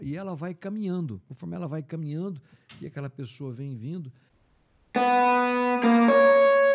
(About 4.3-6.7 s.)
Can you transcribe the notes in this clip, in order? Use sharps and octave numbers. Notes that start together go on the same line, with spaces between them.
B3
A#3
C#5